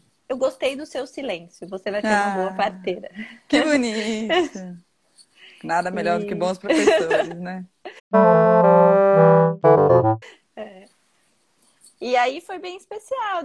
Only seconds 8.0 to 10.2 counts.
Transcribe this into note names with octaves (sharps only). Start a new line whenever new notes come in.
G3 A3
F3
E3
F3
G3
E3
D3 E3
G2 D3
F2 B2
A2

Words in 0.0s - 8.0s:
Eu gostei do seu silêncio, você vai ser ah, uma boa ah, parteira. Que bonito! Nada melhor e... do que bons professores, né?